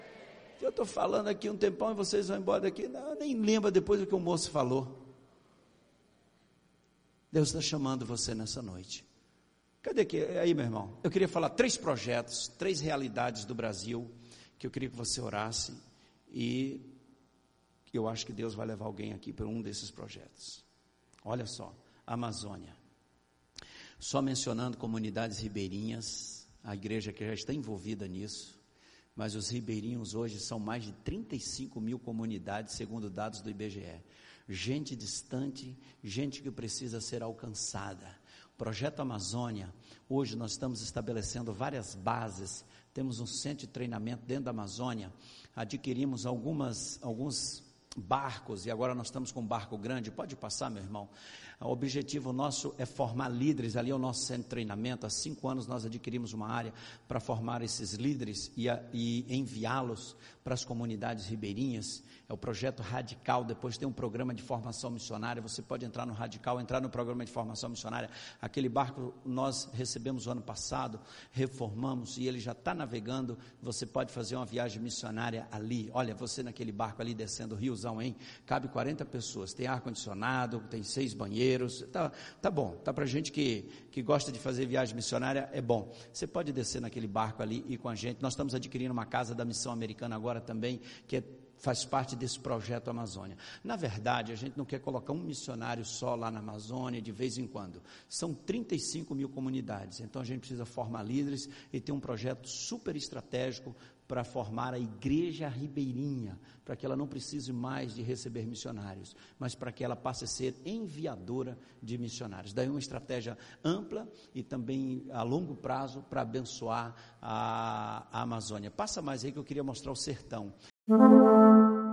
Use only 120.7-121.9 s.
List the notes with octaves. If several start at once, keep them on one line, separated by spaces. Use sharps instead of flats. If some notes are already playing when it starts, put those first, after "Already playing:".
A3
C4
A3
A3